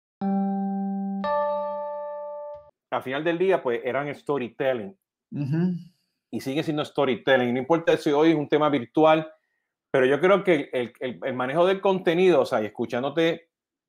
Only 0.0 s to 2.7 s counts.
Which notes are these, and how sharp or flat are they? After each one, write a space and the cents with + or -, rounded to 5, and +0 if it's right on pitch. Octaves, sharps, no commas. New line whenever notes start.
G3 +0 G5 +0
D5 +0 A5 +0 D6 +0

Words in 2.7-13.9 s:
al final del día, pues eran storytelling. Y sigue siendo storytelling. No importa si hoy es un tema virtual, pero yo creo que el, el, manejo del contenido, o sea, y escuchándote